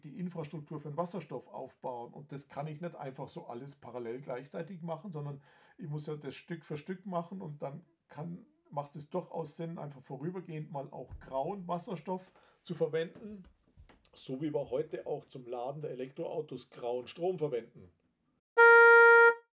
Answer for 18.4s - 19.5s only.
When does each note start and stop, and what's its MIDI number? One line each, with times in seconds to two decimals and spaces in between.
18.58 19.28 70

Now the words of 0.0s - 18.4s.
die Infrastruktur für den Wasserstoff aufbauen. Und das kann ich nicht einfach so alles parallel gleichzeitig machen, sondern ich muss ja das Stück für Stück machen und dann kann, macht es durchaus Sinn, einfach vorübergehend mal auch grauen Wasserstoff zu verwenden, so wie wir heute auch zum Laden der Elektroautos grauen Strom verwenden.